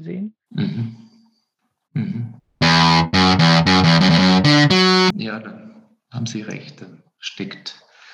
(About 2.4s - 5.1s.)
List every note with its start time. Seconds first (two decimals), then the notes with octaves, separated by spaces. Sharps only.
2.62 E2
3.14 F#2
3.39 E2
3.66 F#2
3.84 E2
4.01 F#2
4.10 E2
4.18 F#2
4.44 D3
4.71 F#3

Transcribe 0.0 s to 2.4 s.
sehen? Mhm. Mhm.